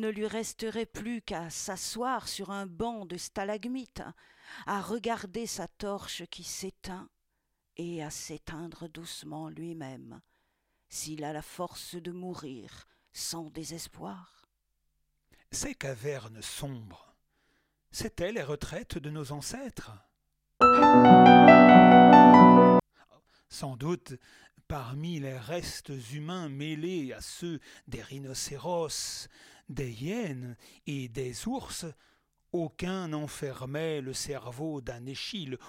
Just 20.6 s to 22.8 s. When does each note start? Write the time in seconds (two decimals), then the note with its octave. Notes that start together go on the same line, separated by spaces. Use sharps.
20.61 B3 E6
20.77 D4 A5
20.93 B2
21.05 F#5
21.10 F#3
21.26 B3 G5
21.42 D4
21.48 E5
21.59 B2
21.69 F#5
21.75 F#3
21.91 B3 F#5
22.07 D4
22.13 A5
22.24 B2
22.34 B5
22.40 F#3
22.56 B3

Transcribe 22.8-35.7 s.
Sans doute, parmi les restes humains mêlés à ceux des rhinocéros, des hyènes et des ours, aucun n'enfermait le cerveau d'un échille